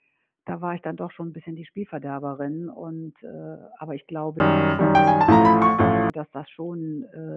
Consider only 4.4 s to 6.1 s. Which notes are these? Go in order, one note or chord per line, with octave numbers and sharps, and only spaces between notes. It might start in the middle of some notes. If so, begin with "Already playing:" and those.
Already playing: F#2 D#3 G3
F#2 D#3 G3
G5
G#5
A5
A1 A2 F3 A3 A#5
B5
C#6
A1 A2 F3 A3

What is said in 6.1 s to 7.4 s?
dass das schon äh,